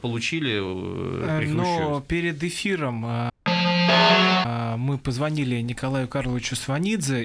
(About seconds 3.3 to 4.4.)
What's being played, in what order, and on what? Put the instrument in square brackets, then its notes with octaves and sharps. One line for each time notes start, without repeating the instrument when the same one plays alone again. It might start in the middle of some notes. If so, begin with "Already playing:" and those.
[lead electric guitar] F3
G#4 E5
F#3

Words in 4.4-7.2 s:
мы позвонили Николаю Карловичу Сванидзе